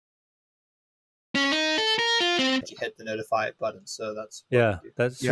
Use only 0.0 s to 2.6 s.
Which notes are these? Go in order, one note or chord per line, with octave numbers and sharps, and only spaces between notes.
C#4
D#4
A4
A#4
F4
C4